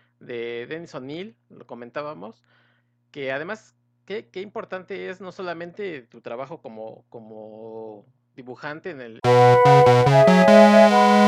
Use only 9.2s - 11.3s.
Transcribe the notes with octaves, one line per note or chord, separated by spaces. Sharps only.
B2 B4 F#5 B5
C#3
B2
C#3 G#4 C#5 E5 G#5
F#3
G#3
B4 F#5 B5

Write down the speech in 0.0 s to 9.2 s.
de Dennis O'Neill, lo comentábamos, que además qué, qué importante es no solamente tu trabajo como, como dibujante en el,